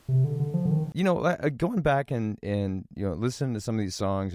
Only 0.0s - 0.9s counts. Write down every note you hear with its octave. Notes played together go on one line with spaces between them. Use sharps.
C3
D3
D3
F3
D3
D#3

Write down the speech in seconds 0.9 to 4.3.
You know, uh, going back and, and you know listening to some of these songs